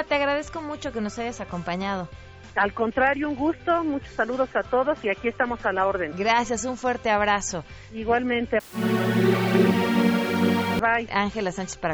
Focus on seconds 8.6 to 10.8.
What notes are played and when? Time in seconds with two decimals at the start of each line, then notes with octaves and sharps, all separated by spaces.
8.71 A#2 F#3 A3 F#4
9.16 G4
9.59 G2 F#3 A#3 A#4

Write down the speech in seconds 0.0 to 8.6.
te agradezco mucho que nos hayas acompañado. Al contrario, un gusto, muchos saludos a todos y aquí estamos a la orden. Gracias, un fuerte abrazo. Igualmente,